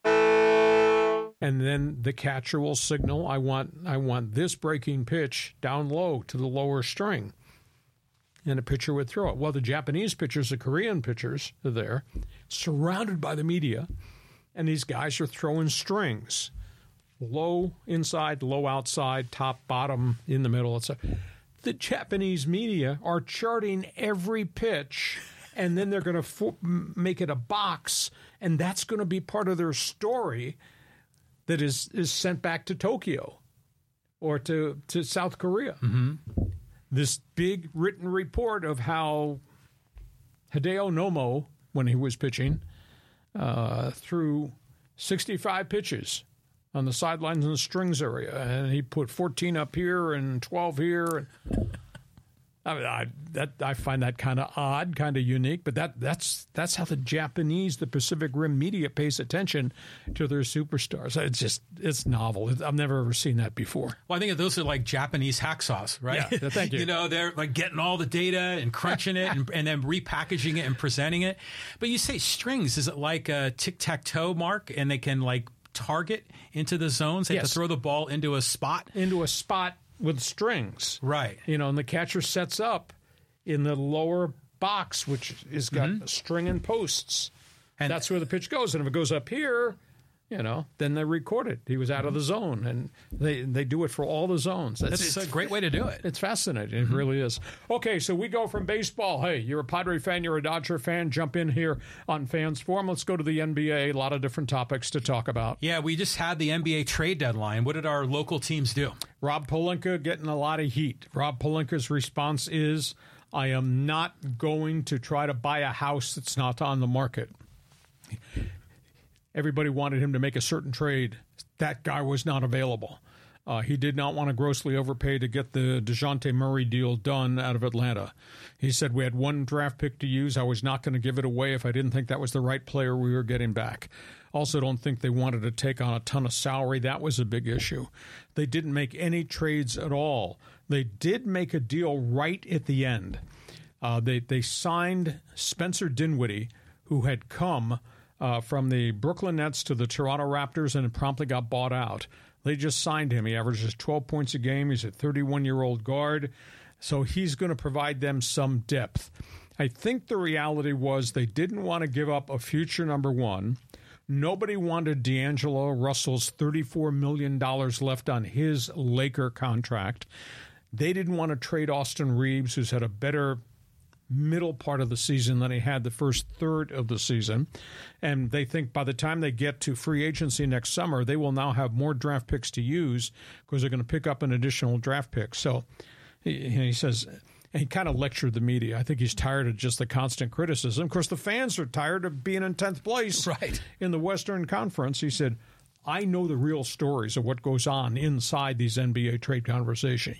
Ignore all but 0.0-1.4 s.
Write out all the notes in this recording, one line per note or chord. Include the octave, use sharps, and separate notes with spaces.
E3 A3